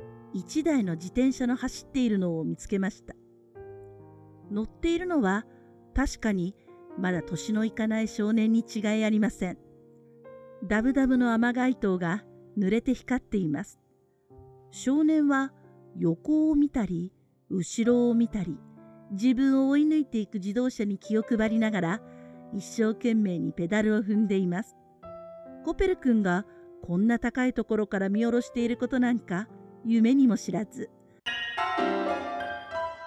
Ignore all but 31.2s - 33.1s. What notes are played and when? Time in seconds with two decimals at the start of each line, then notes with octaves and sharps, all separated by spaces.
31.26 G#6 A#6 D#7 F7 F#7
31.57 F5 F#5 A5 C6 E6 A#6
31.77 G3 C4 D4 E4 F4 G4
32.06 D5 F5 G#5
32.40 G6
32.71 E5 B5